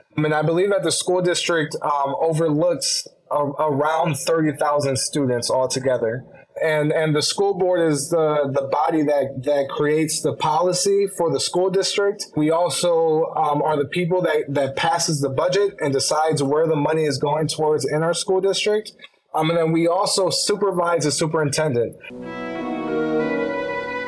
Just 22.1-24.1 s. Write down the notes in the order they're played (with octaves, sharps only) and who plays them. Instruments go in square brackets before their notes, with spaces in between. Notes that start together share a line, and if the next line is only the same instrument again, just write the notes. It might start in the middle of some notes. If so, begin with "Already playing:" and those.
Already playing: [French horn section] B2 F#3 B3
[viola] E4
[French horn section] D#3 A#3 D#4 [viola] F#4
[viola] A#4
[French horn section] A#2 F#3 C#4 [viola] B4